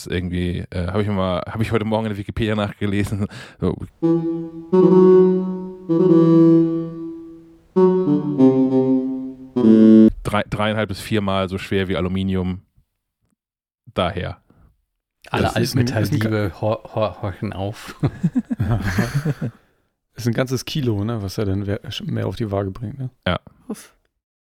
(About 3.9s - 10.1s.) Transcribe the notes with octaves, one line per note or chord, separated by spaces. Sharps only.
E3
F#3
E3
F#3
E3
F#3
E3
F#3
D3
C3
C3
B2
A2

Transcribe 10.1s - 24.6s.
drei, dreieinhalb bis viermal so schwer wie Aluminium. Daher. Alle Altmetalldiebe horchen auf. Ist ein ganzes Kilo, ne, was er dann mehr auf die Waage bringt, ne? Ja. Uff.